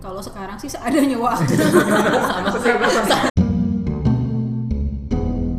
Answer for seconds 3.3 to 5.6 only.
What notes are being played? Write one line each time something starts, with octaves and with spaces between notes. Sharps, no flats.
F2 F3 G3 A#3
D2
B2 A3 C4
C#2
D#1 E2 G#2 B3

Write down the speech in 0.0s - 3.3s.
kalau sekarang sih seadanya waktu.